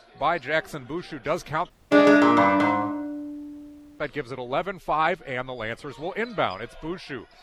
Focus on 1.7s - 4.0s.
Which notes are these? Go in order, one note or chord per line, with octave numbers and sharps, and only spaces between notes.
G#3 D4
G#3
A#2
G2 D4
G#2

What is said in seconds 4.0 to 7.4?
That gives it 11 5, and the Lancers will inbound. It's Bushu.